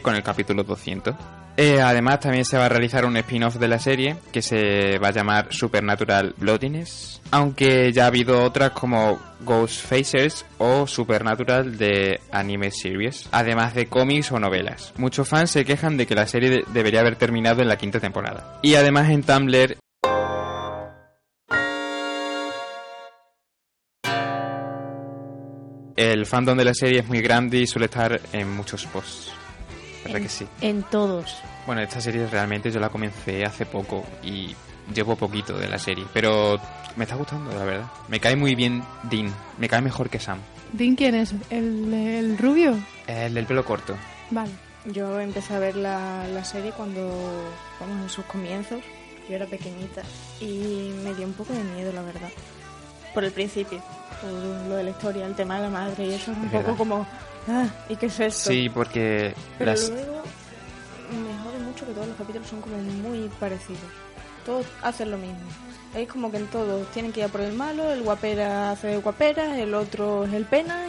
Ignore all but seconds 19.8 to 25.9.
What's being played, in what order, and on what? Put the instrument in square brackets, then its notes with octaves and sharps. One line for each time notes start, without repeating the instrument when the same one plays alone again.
[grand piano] F1 G5 G6 [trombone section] G#2 [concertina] F4 D6 [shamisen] C5
[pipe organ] D4 G#4 [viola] A#4 C#5 [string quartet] F5 [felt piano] F6 A#6
[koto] A#2 C#3 G3 G4 D5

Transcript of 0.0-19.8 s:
con el capítulo 200. Eh, además, también se va a realizar un spin-off de la serie que se va a llamar Supernatural Bloodiness, aunque ya ha habido otras como Ghost Facers o Supernatural de anime series, además de cómics o novelas. Muchos fans se quejan de que la serie de- debería haber terminado en la quinta temporada. Y además en Tumblr